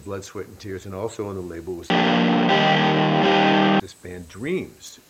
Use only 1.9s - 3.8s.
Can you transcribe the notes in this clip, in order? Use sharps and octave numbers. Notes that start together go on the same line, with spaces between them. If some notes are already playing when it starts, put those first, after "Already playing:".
Already playing: F3 A#3 D4 G4
D#3 G3 A#3 D#4 G4
D#3 G3 A#3 D#4 G4